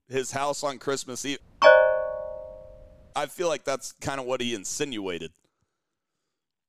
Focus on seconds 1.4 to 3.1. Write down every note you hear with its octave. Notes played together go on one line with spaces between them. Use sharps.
C5 D5 D#5 G#5 A#5 C#6